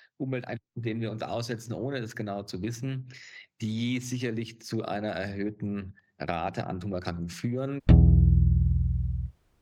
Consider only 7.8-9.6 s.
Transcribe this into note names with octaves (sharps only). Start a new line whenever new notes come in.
B1 E2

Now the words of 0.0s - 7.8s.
Umwelteinflüsse, denen wir uns aussetzen, ohne das genau zu wissen, die sicherlich zu einer erhöhten Rate an Tumorerkrankungen führen.